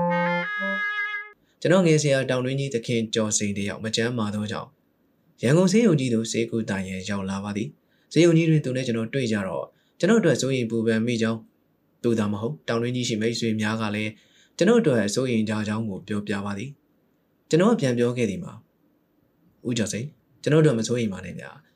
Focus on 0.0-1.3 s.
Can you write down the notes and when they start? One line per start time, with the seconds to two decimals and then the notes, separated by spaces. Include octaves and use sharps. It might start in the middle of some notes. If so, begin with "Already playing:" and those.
Already playing: F3
0.10 D#4
0.26 F4
0.43 G#4
0.59 G3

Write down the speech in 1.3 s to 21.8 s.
ကျွန်တော်ငယ်ဆရာတောင်တွင်းကြီးသခင်ကျော်စိန်တယောက်မကြမ်းမာသောကြောင့်ရန်ကုန်စေးရုံကြီးသို့စေကူတိုင်ရန်ရောက်လာပါသည်စေးရုံကြီးတွင်သူနဲ့ကျွန်တော်တွေ့ကြတော့ကျွန်တော်အတွက်စိုးရင်ပူပန်မိကြောင်းသူသာမဟုတ်တောင်တွင်းကြီးရှိမိတ်ဆွေများကလည်းကျွန်တော်အတွက်စိုးရင်ကြကြောင်းကိုပြောပြပါသည်ကျွန်တော်ပြန်ပြောခဲ့သည်မှာဦးကျော်စိန်ကျွန်တော်တို့မစိုးရင်ပါနဲ့ဗျာ